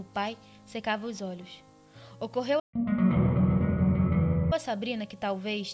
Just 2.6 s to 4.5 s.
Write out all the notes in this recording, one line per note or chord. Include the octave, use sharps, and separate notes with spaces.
A#3
G#3
F#3
F#1 E2 B2 E3
F#3
F#3
G#3
F#3
F#3
E3